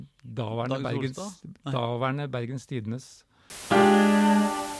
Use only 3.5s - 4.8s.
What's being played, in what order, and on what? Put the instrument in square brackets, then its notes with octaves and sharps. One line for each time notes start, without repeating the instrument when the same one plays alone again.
[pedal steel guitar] G#3 [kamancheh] D4 [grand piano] F4 G4 [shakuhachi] A5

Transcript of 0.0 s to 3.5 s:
daværende, Bergens, daværende Bergens Tidenes